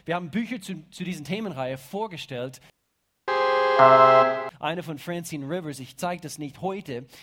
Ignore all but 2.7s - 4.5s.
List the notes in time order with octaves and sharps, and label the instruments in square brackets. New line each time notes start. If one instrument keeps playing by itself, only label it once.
[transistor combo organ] G4 G#4 C5
[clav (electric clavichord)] C3 [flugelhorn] E5